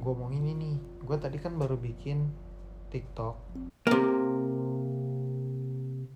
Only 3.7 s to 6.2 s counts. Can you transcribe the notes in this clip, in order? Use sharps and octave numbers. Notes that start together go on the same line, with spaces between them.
C3 A#3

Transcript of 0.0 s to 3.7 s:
gue omongin ini gue tadi kan baru bikin tiktok